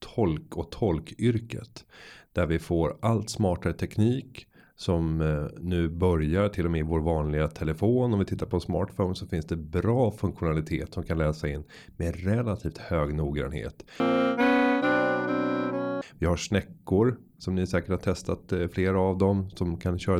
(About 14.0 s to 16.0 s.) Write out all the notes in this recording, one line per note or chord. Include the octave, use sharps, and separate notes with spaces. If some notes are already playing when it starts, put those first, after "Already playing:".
Already playing: A#2 F3 A#3 C4
B3 C#4
B2 F#3 C4 D4
C4 D4
C#4